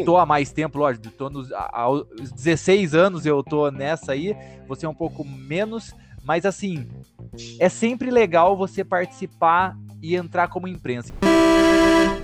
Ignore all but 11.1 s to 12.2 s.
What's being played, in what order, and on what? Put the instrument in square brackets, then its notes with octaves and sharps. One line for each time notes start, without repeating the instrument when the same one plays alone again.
[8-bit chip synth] G3 E4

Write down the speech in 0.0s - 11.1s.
E tô há mais tempo, lógico, tô nos aos 16 anos eu tô nessa aí, você é um pouco menos, mas assim, é sempre legal você participar e entrar como imprensa.